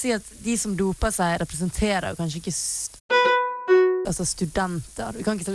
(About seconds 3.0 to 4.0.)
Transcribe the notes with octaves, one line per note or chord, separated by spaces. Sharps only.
B4
F#4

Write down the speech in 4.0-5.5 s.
altså studenter. Vi kan ikke